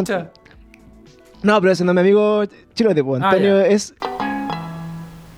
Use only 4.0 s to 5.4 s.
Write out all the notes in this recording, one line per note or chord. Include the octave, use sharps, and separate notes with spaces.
B3 G4
F3 G#3 C#4 G#5
E3 E5 G#5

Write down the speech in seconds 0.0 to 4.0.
escucha? No, pero ese no es mi amigo Chilote, pues. Ah, Antonio es